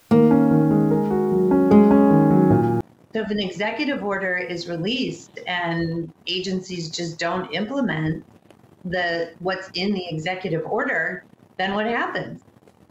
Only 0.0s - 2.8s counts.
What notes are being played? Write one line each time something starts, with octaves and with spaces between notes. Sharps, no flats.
D#3 A#3
C#4
D#3
G#3
A#4
F#4
F#3
C#4
G#3 G#4
C#4
D#3
F#3
A#2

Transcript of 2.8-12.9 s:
So if an executive order is released and agencies just don't implement the what's in the executive order, then what happens?